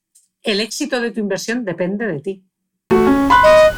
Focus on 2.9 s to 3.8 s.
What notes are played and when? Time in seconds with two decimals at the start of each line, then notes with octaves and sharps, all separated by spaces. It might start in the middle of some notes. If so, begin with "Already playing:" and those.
2.91 A3 F#4
3.07 C#4
3.30 B5 C6 F#6
3.43 D#5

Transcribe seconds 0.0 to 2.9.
el éxito de tu inversión depende de ti